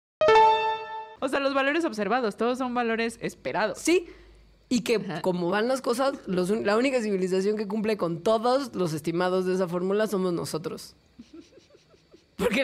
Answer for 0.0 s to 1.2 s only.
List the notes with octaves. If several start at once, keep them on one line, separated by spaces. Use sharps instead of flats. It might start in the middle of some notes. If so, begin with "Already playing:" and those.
D#5
A4
A5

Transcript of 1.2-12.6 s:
O sea, los valores observados, todos son valores esperados. Sí. Y que Ajá. como van las cosas, los la única civilización que cumple con todos los estimados de esa fórmula somos nosotros. Porque